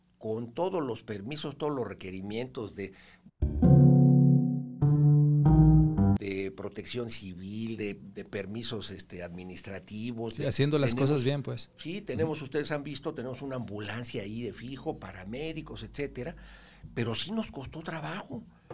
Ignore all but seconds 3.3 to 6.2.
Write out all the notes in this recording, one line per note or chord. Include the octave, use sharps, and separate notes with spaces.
D2
C#3 F3 B3
D3
A#1 D#3
G2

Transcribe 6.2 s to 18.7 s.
protección civil, de, permisos este, administrativos. haciendo las cosas bien, pues. Sí, tenemos, ustedes han visto, tenemos una ambulancia ahí de fijo, paramédicos, etcétera, pero sí nos costó trabajo